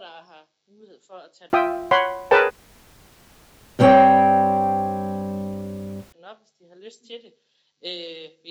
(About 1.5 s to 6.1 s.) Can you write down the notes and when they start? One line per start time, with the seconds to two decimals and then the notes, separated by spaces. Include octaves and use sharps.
1.53 F4 E5 G5 D#6
1.91 C#5 F#5 B5 C6
2.31 G#4 A#4 B4 C#5 G5 A5
3.79 G2 G3 B3 C4 C#5 G5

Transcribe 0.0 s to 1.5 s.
der har mulighed for at tage